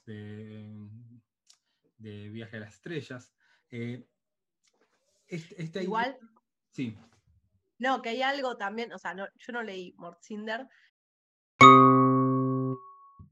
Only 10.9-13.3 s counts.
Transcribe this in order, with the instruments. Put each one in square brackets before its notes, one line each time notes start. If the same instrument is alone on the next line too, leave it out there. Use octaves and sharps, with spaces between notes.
[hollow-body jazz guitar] C3 [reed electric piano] C#6 [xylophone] D#6 C#7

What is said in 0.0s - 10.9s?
de, de Viaje a las Estrellas. Eh, Igual. Sí. No, que hay algo también, o sea, yo no leí Mortzinder,